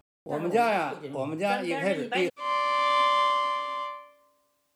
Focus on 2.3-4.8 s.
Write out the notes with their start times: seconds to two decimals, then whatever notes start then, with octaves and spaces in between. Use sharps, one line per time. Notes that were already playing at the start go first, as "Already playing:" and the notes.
2.41 D5 C6